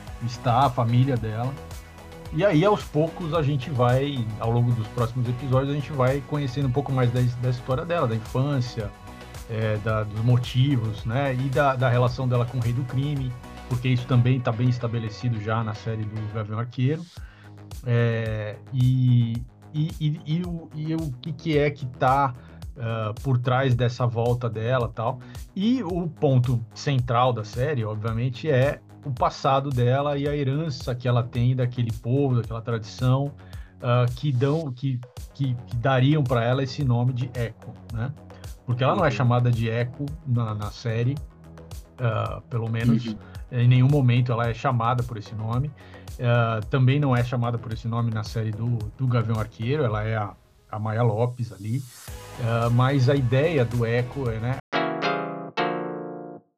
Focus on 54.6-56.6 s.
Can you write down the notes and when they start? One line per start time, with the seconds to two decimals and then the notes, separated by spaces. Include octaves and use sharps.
54.73 C#3 E3 A#3 C#4 E4 F#4
55.02 C#3 E3 G3 G#4 C5 F5
55.57 D3 F3 A#3 F#4 A4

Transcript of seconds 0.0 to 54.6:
está, a família dela. E aí, aos poucos, a gente vai, ao longo dos próximos episódios, a gente vai conhecendo um pouco mais da, da história dela, da infância, é, da, dos motivos, né? E da, da, relação dela com o rei do crime, porque isso também está bem estabelecido já na série do Gavião Arqueiro. É, e, e, e, e, o, e o que, que é que está uh, por trás dessa volta dela tal. E o ponto central da série, obviamente, é o passado dela e a herança que ela tem daquele povo, daquela tradição, uh, que dão, que, que, que dariam para ela esse nome de Echo, né? Porque ela não é uhum. chamada de Echo na, na série, uh, pelo menos uhum. em nenhum momento ela é chamada por esse nome. Uh, também não é chamada por esse nome na série do, do Gavião Arqueiro, ela é a, a Maya Lopes ali. Uh, mas a ideia do eco, né?